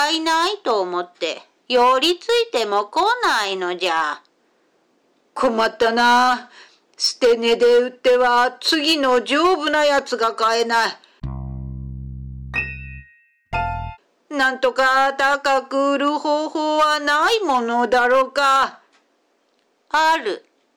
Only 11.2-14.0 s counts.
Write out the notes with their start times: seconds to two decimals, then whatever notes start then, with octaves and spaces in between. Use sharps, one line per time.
11.23 C2
12.54 A#6 D#7 E7
13.53 E1 F5 A5 D#7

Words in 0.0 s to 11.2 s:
いないと思って、寄りついても来ないのじゃ。困ったな。捨て値で売っては次の丈夫なやつが買えない。